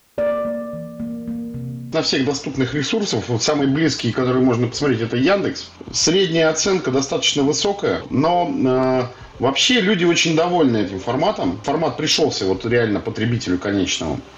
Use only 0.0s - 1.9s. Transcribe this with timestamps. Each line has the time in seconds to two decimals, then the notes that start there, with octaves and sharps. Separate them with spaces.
0.18 A#3 D5
0.45 A#3
0.73 E3
1.00 A#3
1.28 A#3
1.54 C3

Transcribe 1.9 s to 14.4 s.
на всех доступных ресурсах. Вот самый близкий, который можно посмотреть, это Яндекс. Средняя оценка достаточно высокая, но э, Вообще люди очень довольны этим форматом. Формат пришелся вот реально потребителю конечному.